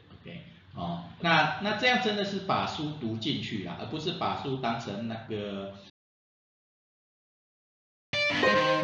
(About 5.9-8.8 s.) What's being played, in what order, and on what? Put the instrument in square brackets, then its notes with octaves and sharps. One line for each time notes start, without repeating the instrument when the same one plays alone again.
[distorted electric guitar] D5
G2 B3
[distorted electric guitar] G#3 D#5 [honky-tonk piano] C5
[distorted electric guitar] D#3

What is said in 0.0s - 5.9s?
，OK。哦，那那这样真的是把书读进去了，而不是把书当成那个